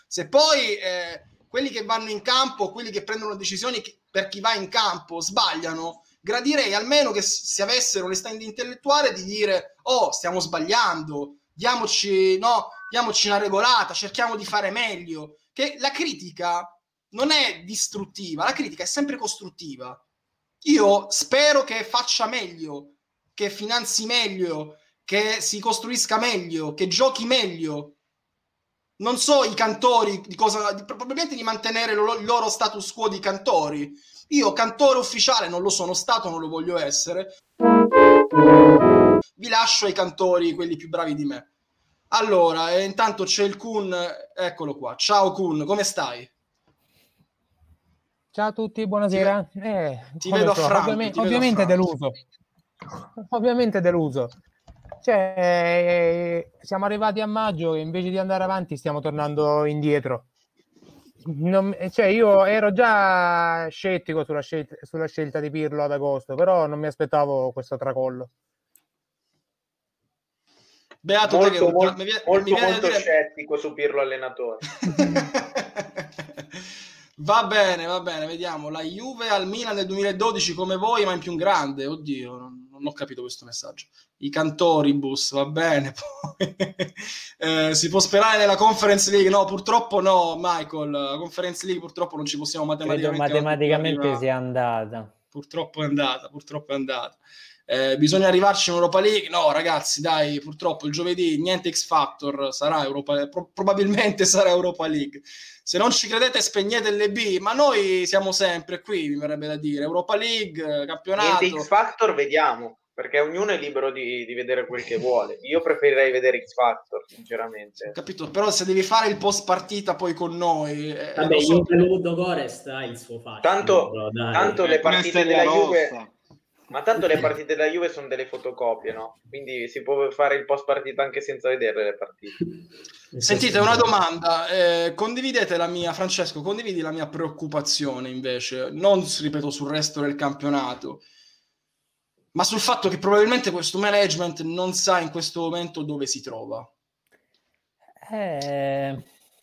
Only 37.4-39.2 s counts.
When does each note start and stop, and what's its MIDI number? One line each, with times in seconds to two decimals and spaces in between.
37.62 37.82 56
37.62 37.82 58
37.62 37.82 64
37.93 38.19 62
37.93 38.19 65
37.93 38.19 68
37.93 38.19 69
37.93 38.19 72
38.34 38.78 50
38.34 38.78 51
38.34 38.78 61
38.34 38.78 63
38.34 38.78 71
38.79 39.16 35
38.79 39.16 40
38.79 39.16 44
38.79 39.16 47
38.79 39.16 64
38.79 39.16 75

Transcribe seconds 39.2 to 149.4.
Vi lascio ai cantori, quelli più bravi di me. Allora, eh, intanto c'è il Kun, eccolo qua. Ciao Kun, come stai? Ciao a tutti, buonasera. Eh, ti vedo so, Franco, ovviame- ti vedo ovviamente deluso. Ovviamente deluso. Cioè, eh, siamo arrivati a maggio e invece di andare avanti stiamo tornando indietro. Non- cioè, io ero già scettico sulla scelta, sulla scelta di Pirlo ad agosto, però non mi aspettavo questo tracollo. Beato te che Molto, molto, mi viene- molto, mi viene molto dire- scettico su Pirlo allenatore. va bene, va bene, vediamo. La Juve al Milan nel 2012 come voi, ma in più grande. Oddio, non, non ho capito questo messaggio. I cantoribus, va bene. Eh, si può sperare nella Conference League? No, purtroppo no, Michael. La Conference League purtroppo non ci possiamo Credo matematicamente, matematicamente arrivare. sia andata. Purtroppo è andata, purtroppo è andata. Eh, bisogna arrivarci in Europa League? No, ragazzi, dai, purtroppo il giovedì niente X Factor, sarà Europa, pro- probabilmente sarà Europa League. Se non ci credete, spegnete le B, ma noi siamo sempre qui, mi verrebbe da dire. Europa League, campionato. Niente X Factor, vediamo. Perché ognuno è libero di, di vedere quel che vuole. Io preferirei vedere X Factor, sinceramente. Capito? Però se devi fare il post partita poi con noi, eh, Vabbè, so. Juve Ludo Gores ha il suo fascino. Tanto- però, tanto le partite della Juve- Rossa. Ma tanto le partite della Juve sono delle fotocopie, no? Quindi si può fare il post partita anche senza vedere le partite. Sentite, una domanda, eh, condividete la mia, Francesco, condividi la mia preoccupazione invece, non ripeto sul resto del campionato. ma sul fatto che probabilmente questo management non sa in questo momento dove si trova. Eh,